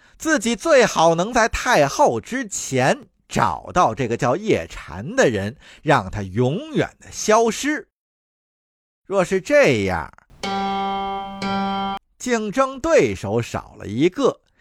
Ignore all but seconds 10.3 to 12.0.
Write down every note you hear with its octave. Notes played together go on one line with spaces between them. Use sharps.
G3
G3